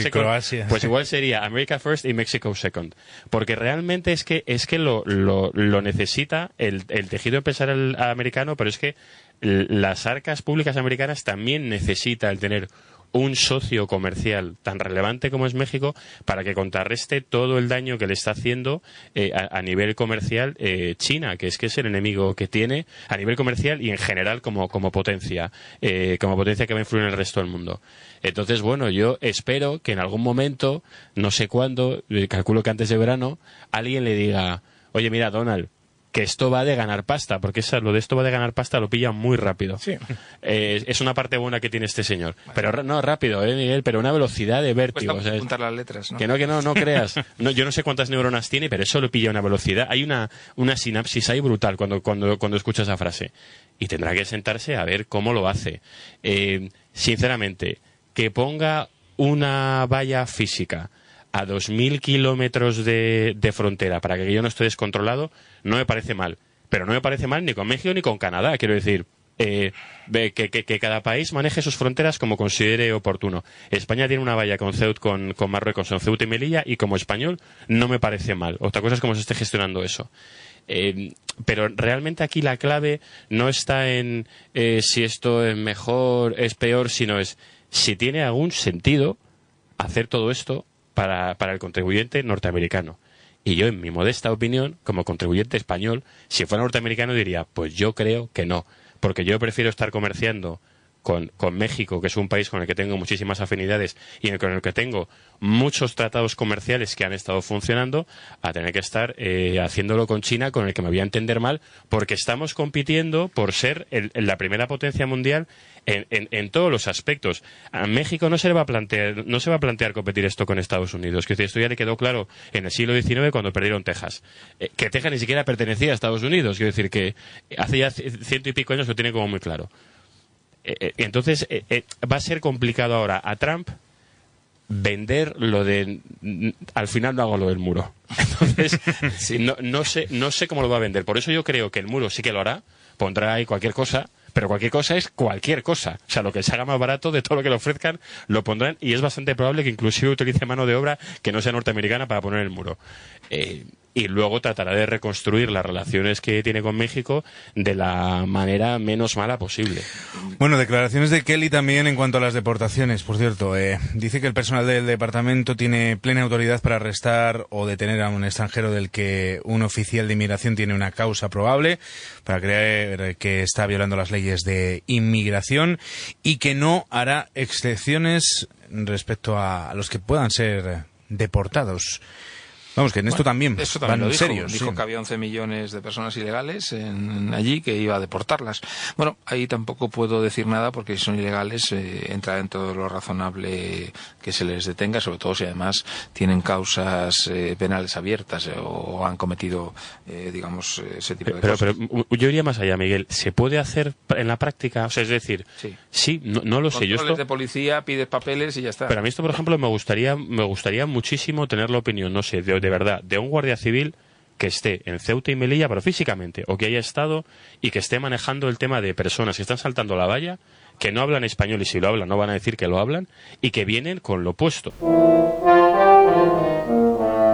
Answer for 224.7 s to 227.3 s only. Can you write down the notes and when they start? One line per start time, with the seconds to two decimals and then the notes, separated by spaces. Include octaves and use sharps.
224.81 A#2 E3 F3 E4
225.43 F3 F4
225.73 G3 G4
226.03 G#2 E3 F3 F4
226.34 D#3 D#4
226.65 A#2 A#3
226.95 A2 A3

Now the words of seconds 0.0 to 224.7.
Second. Croacia. Pues igual sería America First y Mexico Second. Porque realmente es que, es que lo, lo, lo necesita el, el tejido empresarial americano, pero es que las arcas públicas americanas también necesita el tener un socio comercial tan relevante como es México para que contrarreste todo el daño que le está haciendo eh, a, nivel comercial eh, China, que es que es el enemigo que tiene a nivel comercial y en general como, como potencia, eh, como potencia que va a influir en el resto del mundo. Entonces, bueno, yo espero que en algún momento, no sé cuándo, eh, calculo que antes de verano, alguien le diga, oye, mira, Donald, que esto va de ganar pasta, porque esa, lo de esto va de ganar pasta lo pilla muy rápido. Sí. Eh, es una parte buena que tiene este señor. Pero no, rápido, eh, Miguel, pero una velocidad de vértigo. Cuesta o sea, es- apuntar las letras, ¿no? que no, que no, no creas. No, yo no sé cuántas neuronas tiene, pero eso lo pilla a una velocidad. Hay una, una sinapsis ahí brutal cuando, cuando, cuando escucha esa frase. Y tendrá que sentarse a ver cómo lo hace. Eh, sinceramente, que ponga una valla física a 2.000 kilómetros de, de frontera para que yo no esté descontrolado, no me parece mal. Pero no me parece mal ni con México ni con Canadá, quiero decir. Eh, que, que- cada país maneje sus fronteras como considere oportuno. España tiene una valla con Ceut, con, con Marruecos, con Ceuta y Melilla, y como español no me parece mal. Otra cosa es cómo se esté gestionando eso. Eh, pero realmente aquí la clave no está en eh, si esto es mejor, es peor, sino es si tiene algún sentido hacer todo esto para, para el contribuyente norteamericano. Y yo, en mi modesta opinión, como contribuyente español, si fuera norteamericano diría, pues yo creo que no, porque yo prefiero estar comerciando con, con México, que es un país con el que tengo muchísimas afinidades y con el que tengo muchos tratados comerciales que han estado funcionando, a tener que estar eh, haciéndolo con China, con el que me voy a entender mal, porque estamos compitiendo por ser el- la primera potencia mundial en, en- en todos los aspectos. A México no se le va a plantear, no se va a plantear competir esto con Estados Unidos. Que esto ya le quedó claro en el siglo XIX cuando perdieron Texas. Eh, que Texas ni siquiera pertenecía a Estados Unidos. Quiero decir que hace ya ciento y pico años lo tiene como muy claro. Eh, eh, entonces, eh, va a ser complicado ahora a Trump vender lo de al final no hago lo del muro. Entonces, no, no sé, no sé cómo lo va a vender. Por eso yo creo que el muro sí que lo hará, pondrá ahí cualquier cosa, pero cualquier cosa es cualquier cosa. O sea, lo que se haga más barato de todo lo que le ofrezcan, lo pondrán y es bastante probable que inclusive utilice mano de obra que no sea norteamericana para poner el muro. Eh, y luego tratará de reconstruir las relaciones que tiene con México de la manera menos mala posible. Bueno, declaraciones de Kelly también en cuanto a las deportaciones, por cierto. Eh, dice que el personal del departamento tiene plena autoridad para arrestar o detener a un extranjero del que un oficial de inmigración tiene una causa probable para creer que está violando las leyes de inmigración y que no hará excepciones respecto a los que puedan ser deportados. Vamos, que en esto también Eso también van lo dijo. serios. Dijo sí. que había 11 millones de personas ilegales en, allí que iba a deportarlas. Bueno, ahí tampoco puedo decir nada porque si son ilegales eh, entra dentro de lo razonable que se les detenga, sobre todo si además tienen causas eh, penales abiertas eh, o han cometido, eh, digamos, eh, ese tipo de Pero, cosas. pero yo iría más allá, Miguel. ¿Se puede hacer en la práctica? O sea, es decir, Sí. no, no lo sé. Yo Controles esto, de policía, pides papeles y ya está. pero a mí esto, por ejemplo, me gustaría, me gustaría muchísimo tener la opinión, no sé, de, de verdad, de un guardia civil que esté en Ceuta y Melilla, pero físicamente, o que haya estado y que esté manejando el tema de personas que están saltando la valla, que no hablan español y si lo hablan no van a decir que lo hablan, y que vienen con lo opuesto.